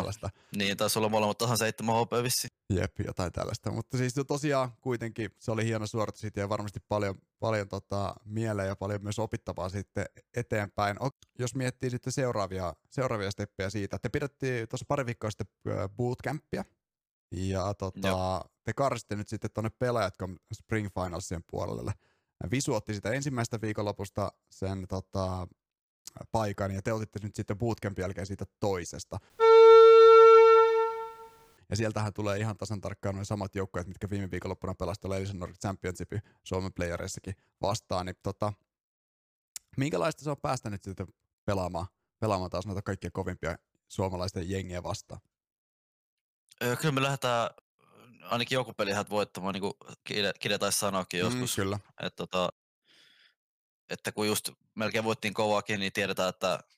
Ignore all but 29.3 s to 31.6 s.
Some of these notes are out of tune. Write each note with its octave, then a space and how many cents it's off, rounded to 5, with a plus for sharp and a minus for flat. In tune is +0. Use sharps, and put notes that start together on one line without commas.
A4 +45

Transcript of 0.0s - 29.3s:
tällaista. Niin, taisi olla molemmat tahan seitsemän HP vissi. Jep, jotain tällaista. Mutta siis tosiaan kuitenkin se oli hieno suoritus siitä ja varmasti paljon, paljon tota, mieleen ja paljon myös opittavaa sitten eteenpäin. Jos miettii sitten seuraavia, seuraavia steppejä siitä, te pidettiin tuossa pari viikkoa sitten bootcampia, ja tota, te karsitte nyt sitten tuonne pelaajatko Spring Finalsien puolelle. Visu otti sitä ensimmäistä viikonlopusta sen tota, paikan ja te otitte nyt sitten bootcampin jälkeen siitä toisesta.